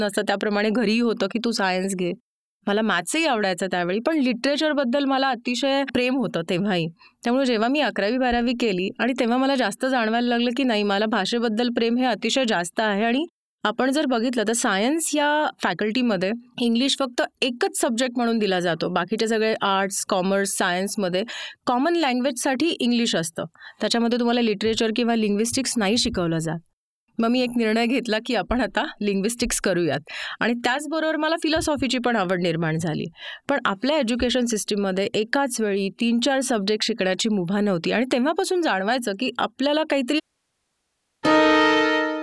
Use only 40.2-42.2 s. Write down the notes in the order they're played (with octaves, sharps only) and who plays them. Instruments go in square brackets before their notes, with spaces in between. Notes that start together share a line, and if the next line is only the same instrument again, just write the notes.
[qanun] D#4 [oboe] A4 [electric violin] A#4 D#5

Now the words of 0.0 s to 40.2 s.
असतं त्याप्रमाणे घरीही होतं की तू सायन्स घे. मला मॅथ्सही आवडायचं त्यावेळी पण लिटरेचरबद्दल मला अतिशय प्रेम होतं तेव्हाही. त्यामुळे जेव्हा मी अकरावी बारावी केली आणि तेव्हा मला जास्त जाणवायला लागलं की नाही मला भाषेबद्दल प्रेम हे अतिशय जास्त आहे आणि आपण जर बघितलं तर सायन्स या फॅकल्टीमध्ये इंग्लिश फक्त एकच सब्जेक्ट म्हणून दिला जातो. बाकीचे सगळे आर्ट्स कॉमर्स सायन्समध्ये कॉमन लँग्वेजसाठी इंग्लिश असतं. त्याच्यामध्ये तुम्हाला लिटरेचर किंवा लिंग्विस्टिक्स नाही शिकवलं जात. मग मी एक निर्णय घेतला की आपण आता लिंग्विस्टिक्स करूयात. आणि त्याचबरोबर मला फिलॉसॉफीची पण आवड निर्माण झाली. पण आपल्या एज्युकेशन सिस्टीममध्ये एकाच वेळी तीन चार सब्जेक्ट शिकण्याची मुभा नव्हती. आणि तेव्हापासून जाणवायचं की आपल्याला काहीतरी